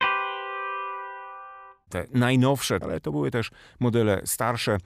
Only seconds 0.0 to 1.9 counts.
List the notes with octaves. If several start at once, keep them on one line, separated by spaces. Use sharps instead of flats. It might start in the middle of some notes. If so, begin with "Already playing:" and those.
G4 B4 C5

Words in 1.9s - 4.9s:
te najnowsze, ale to były też modele starsze,